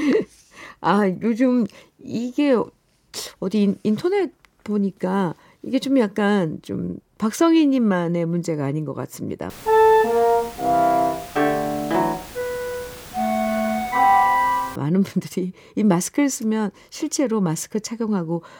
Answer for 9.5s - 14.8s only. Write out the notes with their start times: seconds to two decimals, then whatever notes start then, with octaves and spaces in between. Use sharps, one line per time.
9.67 A4 A5
10.05 A#3
10.60 C2 E3 F5
11.36 D3 A3 G4 A4
11.91 E3 F#3
12.36 B4
13.14 A3 F#5
13.92 C4 G4 C5 B5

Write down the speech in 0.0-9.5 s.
아, 요즘 이게 어디 인터넷 보니까 이게 좀 약간 좀 박성희님만의 문제가 아닌 것 같습니다.